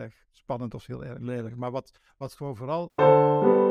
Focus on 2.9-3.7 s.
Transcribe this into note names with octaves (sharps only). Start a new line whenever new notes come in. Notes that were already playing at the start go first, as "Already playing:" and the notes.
D3 A4 C5
G3 B3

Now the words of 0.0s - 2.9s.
erg spannend of heel erg lelijk. Maar wat, wat gewoon vooral